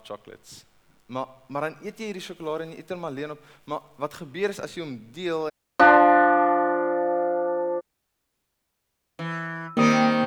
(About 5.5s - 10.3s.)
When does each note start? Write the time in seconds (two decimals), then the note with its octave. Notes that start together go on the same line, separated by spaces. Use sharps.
5.79 F3 D4
9.19 E3
9.77 D#3 G3 A#3 C4 D#6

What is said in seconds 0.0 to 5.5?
chocolates. Maar maar dan eet jy hierdie sjokolade en jy eet hom alleen op. Maar wat gebeur is as jy hom deel